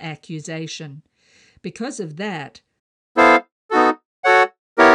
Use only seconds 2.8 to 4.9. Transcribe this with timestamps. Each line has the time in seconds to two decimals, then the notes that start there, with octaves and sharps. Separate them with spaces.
3.17 B3 E4 A4 C5 F5
3.71 B3 D#4 F#4 A4
4.24 F#4 A4 C#5 F#5
4.78 B3 E4 G4 A#4 C#5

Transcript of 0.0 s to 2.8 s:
accusation. Because of that,